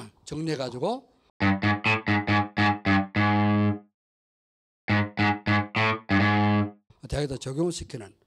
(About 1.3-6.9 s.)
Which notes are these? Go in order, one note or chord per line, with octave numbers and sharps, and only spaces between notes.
G2
G#2
A2
G#2
G#2
G#2
G2
G#2
G#2
G#2
G#2
A2
G2
G#2